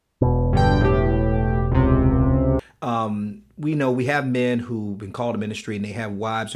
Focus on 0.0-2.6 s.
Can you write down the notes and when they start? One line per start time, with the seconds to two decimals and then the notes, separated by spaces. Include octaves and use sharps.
0.22 E1 B2
0.53 G2 D3 G5
0.81 A2 G4
1.71 C#2 C3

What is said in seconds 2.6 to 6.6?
um, we know we have men who've been called to ministry and they have wives